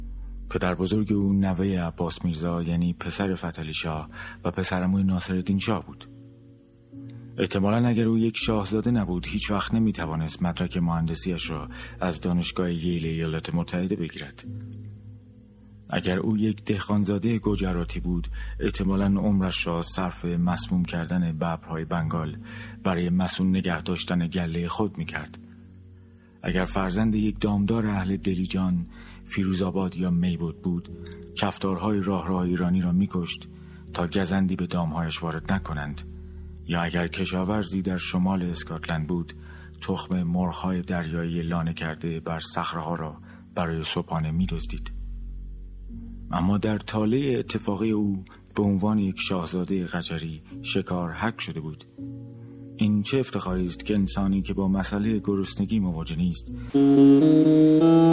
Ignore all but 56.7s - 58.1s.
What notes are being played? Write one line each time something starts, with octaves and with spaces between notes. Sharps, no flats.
C#3
C#3
D#3
D#3
E3